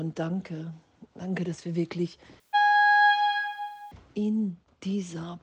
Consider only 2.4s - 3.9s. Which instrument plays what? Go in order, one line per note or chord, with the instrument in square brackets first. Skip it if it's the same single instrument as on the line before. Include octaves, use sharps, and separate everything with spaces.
[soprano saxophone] G#5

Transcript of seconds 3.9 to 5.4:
in dieser